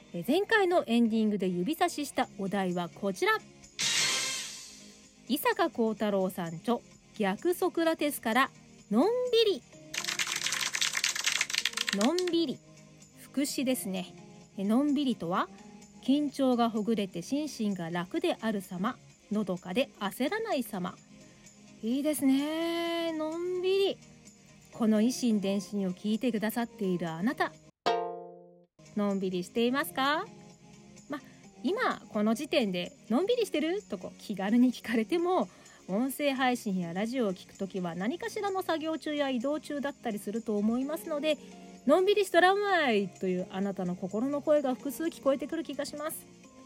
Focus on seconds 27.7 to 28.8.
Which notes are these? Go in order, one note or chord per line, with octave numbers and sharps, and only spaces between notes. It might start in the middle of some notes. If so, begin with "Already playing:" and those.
F3 A4 A#4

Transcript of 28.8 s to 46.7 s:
のんびりしていますか？ま今この時点でのんびりしてる？とこ気軽に聞かれても音声配信やラジオを聞くときは何かしらの作業中や移動中だったりすると思いますのでのんびりしとらんわいというあなたの心の声が複数聞こえてくる気がします。